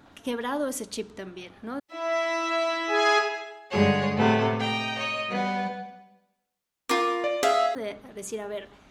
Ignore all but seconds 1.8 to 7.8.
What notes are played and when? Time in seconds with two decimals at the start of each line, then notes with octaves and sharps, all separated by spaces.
1.93 E4 E5
2.89 G#4 G#5
3.70 G2 D3 G3 G#3 G#4 C#5
4.16 A2 C3 A3 B3
4.59 D#5 G5 A#5
4.95 C#5 D#5
5.28 G3 B3
6.89 F4 A#4 D6
7.24 D5
7.43 G#4 E5 F5